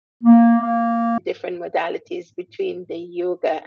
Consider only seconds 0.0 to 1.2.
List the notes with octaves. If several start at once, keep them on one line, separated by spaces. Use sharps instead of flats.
A#3
A#3